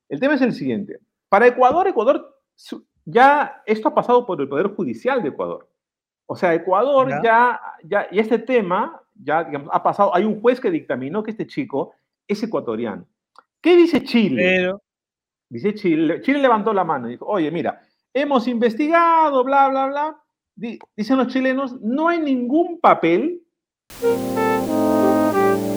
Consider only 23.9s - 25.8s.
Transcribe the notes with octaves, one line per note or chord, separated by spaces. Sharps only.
A#2 G3 C4 A#4
A4
A2 A3 C4 D#4
G4
A2 G3 D4 G4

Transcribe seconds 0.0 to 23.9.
El tema es el siguiente. Para Ecuador, Ecuador, ya esto ha pasado por el Poder Judicial de Ecuador. O sea, Ecuador ya, ya, y este tema ya, digamos, ha pasado, hay un juez que dictaminó que este chico es ecuatoriano. ¿Qué dice Chile? Dice Chile, Chile levantó la mano y dijo, oye, mira, hemos investigado, bla, bla, bla. Dicen los chilenos, no hay ningún papel.